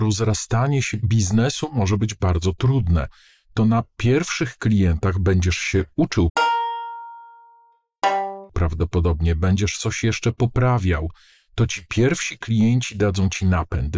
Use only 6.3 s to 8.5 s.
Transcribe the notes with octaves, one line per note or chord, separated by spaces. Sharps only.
A#4
G3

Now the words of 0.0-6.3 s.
rozrastanie się biznesu może być bardzo trudne. To na pierwszych klientach będziesz się uczył